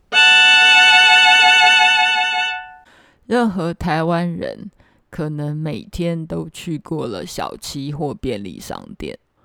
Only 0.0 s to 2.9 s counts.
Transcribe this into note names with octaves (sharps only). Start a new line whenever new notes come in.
F#5 A5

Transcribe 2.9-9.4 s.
任何台湾人可能每天都去过了小七或便利商店，